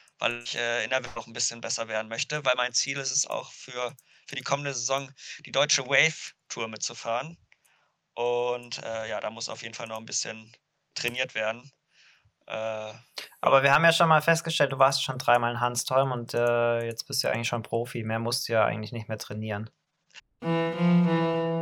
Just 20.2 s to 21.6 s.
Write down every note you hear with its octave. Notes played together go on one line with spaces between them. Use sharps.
E3
F3
E3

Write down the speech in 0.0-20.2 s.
weil ich äh, in der Welt noch ein bisschen besser werden möchte, weil mein Ziel ist es auch für, für die kommende Saison die deutsche Wave Tour mitzufahren. Und äh, ja, da muss auf jeden Fall noch ein bisschen trainiert werden. Äh, aber wir haben ja schon mal festgestellt, du warst schon dreimal in Hansholm und äh, jetzt bist du ja eigentlich schon Profi. Mehr musst du ja eigentlich nicht mehr trainieren.